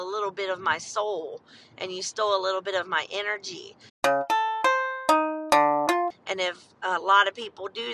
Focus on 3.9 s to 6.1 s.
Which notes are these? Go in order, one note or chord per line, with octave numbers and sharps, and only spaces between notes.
C#3
A4
C5
D#4
D3
F4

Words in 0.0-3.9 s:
a little bit of my soul and you stole a little bit of my energy.